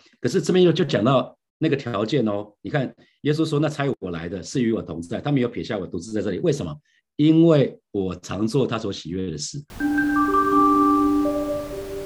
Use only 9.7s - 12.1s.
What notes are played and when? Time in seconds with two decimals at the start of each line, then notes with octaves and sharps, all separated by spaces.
9.80 D4 G6
9.98 G6
10.04 D4
10.16 D6
10.28 G4
10.34 D6
10.52 D4 D6
10.76 D4
11.00 D4
11.25 D5
11.49 D5
11.72 G4